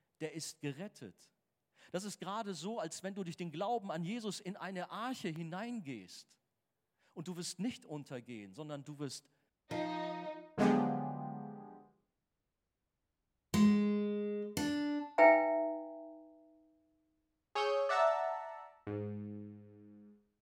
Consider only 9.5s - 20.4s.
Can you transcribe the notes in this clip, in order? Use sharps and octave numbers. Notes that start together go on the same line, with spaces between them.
F3 D#4
D3 F3 F#3 G#3 B3 G4
G#3
D4
D#4 B4 E5 G5 G#5 A#5
G#4 C#5 C#6 D#6 E6 G6
D5 E5 F#5 A5 A#5 E6
G#2